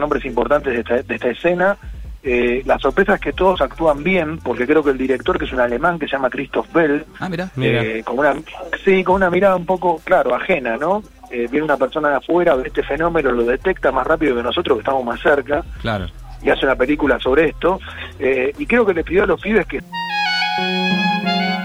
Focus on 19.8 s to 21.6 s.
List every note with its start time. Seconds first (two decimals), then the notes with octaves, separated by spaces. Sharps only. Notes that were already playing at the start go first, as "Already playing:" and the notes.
Already playing: F3
19.92 A#5
20.09 G#5
20.26 F#5
20.42 G#5
20.58 F#3
20.91 F3 G#3
21.24 F#3 F5
21.40 F#5
21.47 G#3